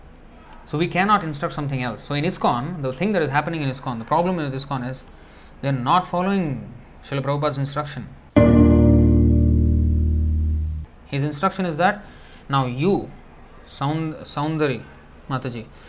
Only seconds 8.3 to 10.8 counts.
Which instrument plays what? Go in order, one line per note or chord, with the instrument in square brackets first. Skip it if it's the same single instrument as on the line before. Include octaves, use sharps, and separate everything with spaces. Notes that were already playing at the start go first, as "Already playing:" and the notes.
[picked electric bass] D#1 A#2 D4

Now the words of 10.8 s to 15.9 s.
His instruction is that now you, Sound, Soundari Mataji,